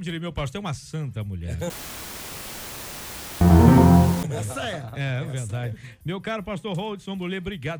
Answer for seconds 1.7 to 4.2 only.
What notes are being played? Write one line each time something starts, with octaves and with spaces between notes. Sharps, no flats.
F2
E2
A#2
C3
F2